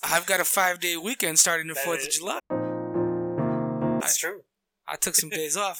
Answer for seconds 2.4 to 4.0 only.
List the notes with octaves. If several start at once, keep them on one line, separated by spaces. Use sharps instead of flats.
A#2 F3 C4 D#4
A#2 F3 C4 D#4
C3 D#3 A#3 F4
C3 D#3 A#3 F4